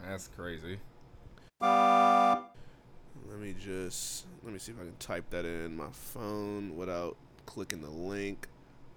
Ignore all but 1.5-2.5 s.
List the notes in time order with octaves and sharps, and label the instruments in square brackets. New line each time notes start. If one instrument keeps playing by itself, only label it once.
[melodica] G3 B3 F5 D6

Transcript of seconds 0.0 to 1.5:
That's crazy.